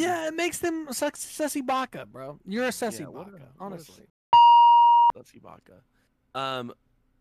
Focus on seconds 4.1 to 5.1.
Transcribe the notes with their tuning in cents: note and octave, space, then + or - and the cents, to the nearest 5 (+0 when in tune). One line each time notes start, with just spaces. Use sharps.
A#5 +25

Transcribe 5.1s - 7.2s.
sussy baka. Um,